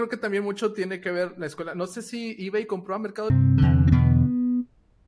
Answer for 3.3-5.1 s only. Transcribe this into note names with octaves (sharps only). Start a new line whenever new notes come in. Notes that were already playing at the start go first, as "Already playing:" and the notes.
Already playing: G2 C3 C4
E2 D3
C4
B2 B3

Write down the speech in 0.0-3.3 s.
creo que también mucho tiene que ver la escuela. No sé si eBay compró a Mercado